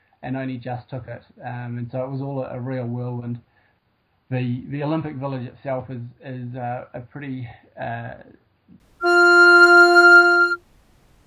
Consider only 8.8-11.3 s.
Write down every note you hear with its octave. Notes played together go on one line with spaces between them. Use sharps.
F4 F6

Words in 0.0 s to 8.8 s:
and only just took it, um, and so it was all a, a real whirlwind. The the Olympic Village itself is is uh, a pretty uh,